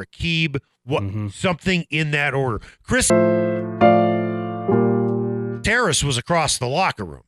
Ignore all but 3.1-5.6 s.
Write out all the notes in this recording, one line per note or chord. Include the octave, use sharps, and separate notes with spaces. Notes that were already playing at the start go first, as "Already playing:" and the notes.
Already playing: A2 F3 C5 E5
A2 F3 D5 F5
A#2 G3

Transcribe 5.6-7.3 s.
Harris was across the locker room,